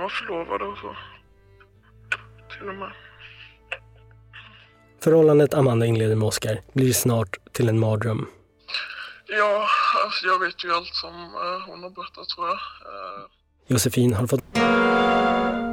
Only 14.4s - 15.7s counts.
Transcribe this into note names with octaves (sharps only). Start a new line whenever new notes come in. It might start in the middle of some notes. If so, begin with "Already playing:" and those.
F#3 G#3 A#3 B3 F5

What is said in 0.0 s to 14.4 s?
var förlovade och så. Till och med. Förhållandet Amanda inleder med Oskar blir snart till en mardröm. Ja, alltså jag vet ju allt som eh, hon har berättat tror jag. Eh, Josefin har fått